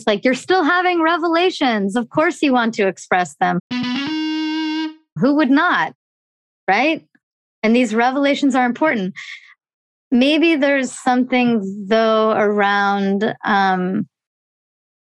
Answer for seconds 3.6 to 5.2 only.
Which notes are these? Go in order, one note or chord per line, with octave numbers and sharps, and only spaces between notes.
B3
B3
C#4
D#4